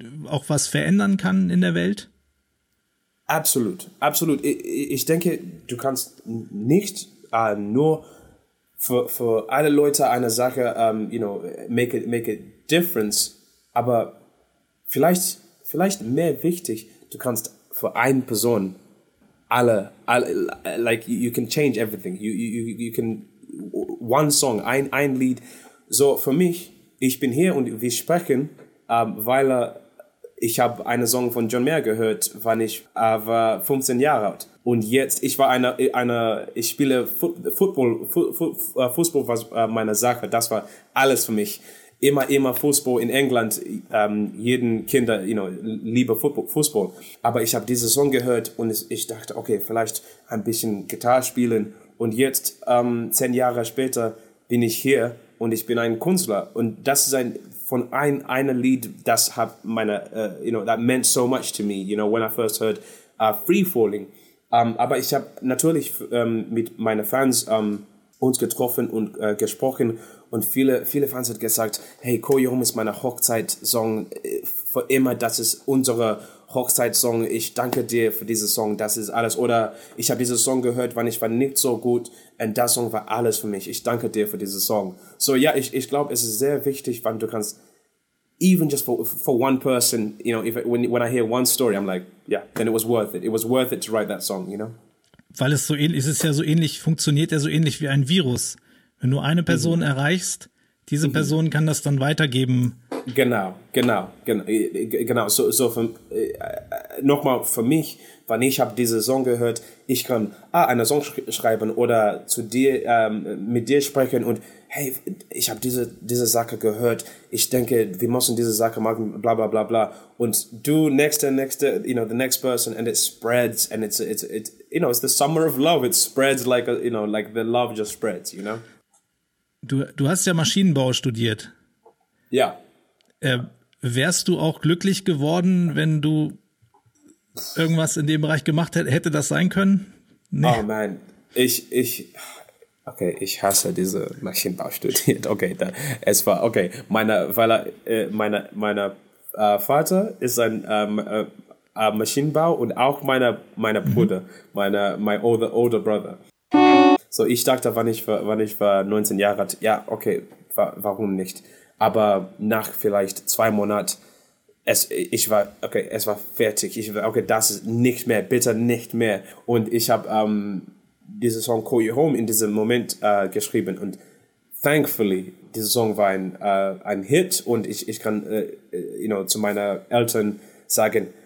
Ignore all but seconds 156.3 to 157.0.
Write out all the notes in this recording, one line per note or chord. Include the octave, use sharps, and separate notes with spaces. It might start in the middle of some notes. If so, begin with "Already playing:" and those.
D4 F#4
C#4